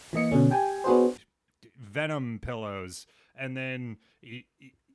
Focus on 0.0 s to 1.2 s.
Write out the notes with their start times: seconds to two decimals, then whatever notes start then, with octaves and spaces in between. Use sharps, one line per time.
0.13 E3 A#3 D#5 C#7
0.32 B2 D3 C#4
0.50 G4 G5 G#5
0.84 B3 D4 F#4 G#4 B4 C5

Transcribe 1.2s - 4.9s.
venom pillows and then you,